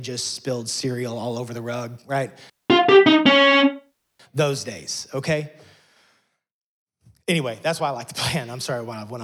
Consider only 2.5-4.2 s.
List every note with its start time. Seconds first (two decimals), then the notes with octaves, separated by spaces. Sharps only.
2.70 F4
2.89 G4
3.07 D#4
3.26 C#4